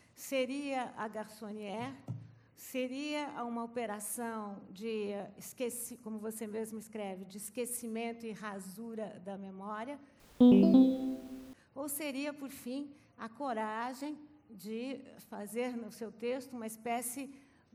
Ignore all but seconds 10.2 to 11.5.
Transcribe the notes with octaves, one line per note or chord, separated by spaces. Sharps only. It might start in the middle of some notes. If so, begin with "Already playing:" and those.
B3
G3
E4
C4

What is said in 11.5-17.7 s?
Ou seria, por fim, a coragem de fazer no seu texto uma espécie